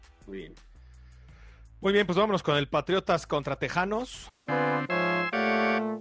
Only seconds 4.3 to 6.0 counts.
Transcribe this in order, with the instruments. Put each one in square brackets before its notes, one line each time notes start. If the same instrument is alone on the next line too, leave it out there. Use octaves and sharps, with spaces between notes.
[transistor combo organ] D3 C4 [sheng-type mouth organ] B3 F4 D5 [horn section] B4 G#5 C6
[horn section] G#2 F3 [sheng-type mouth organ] C5 C#5 E5 [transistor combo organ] G#5 C6 E6
[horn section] A#2 A3 [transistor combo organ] G4 C#5 D5 [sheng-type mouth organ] F5 F#5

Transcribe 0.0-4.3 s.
Muy bien. Muy bien, pues vámonos con el Patriotas contra Tejanos.